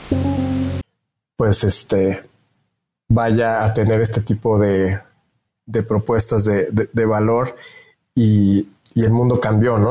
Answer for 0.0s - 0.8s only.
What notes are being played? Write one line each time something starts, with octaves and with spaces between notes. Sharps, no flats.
F#2 C#3 C4
C#4
C4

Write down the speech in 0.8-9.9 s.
pues este, vaya a tener este tipo de, de propuestas de, de, valor y, y, el mundo cambió, ¿no?